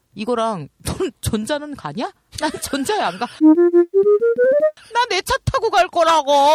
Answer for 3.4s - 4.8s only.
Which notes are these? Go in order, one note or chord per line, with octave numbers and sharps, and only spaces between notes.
D#4
F4
F4
G4
G#4
A#4
B4
C5
D5
D#5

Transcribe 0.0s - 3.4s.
이거랑, 넌 전자는 가냐? 난 전자에 안 가.